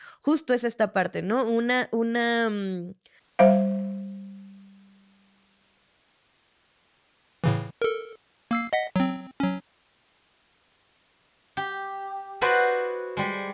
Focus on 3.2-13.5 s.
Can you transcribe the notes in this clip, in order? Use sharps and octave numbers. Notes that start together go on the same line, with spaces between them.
G3 C5 E5 F5
A2 C#3 E3
A4 A#4
A#3 E6 C7
D#5 F#5 B6
F#3 C4
F#3 C#4
G4
E4 F#4 B4 C5 D5 D#5
G3 G#3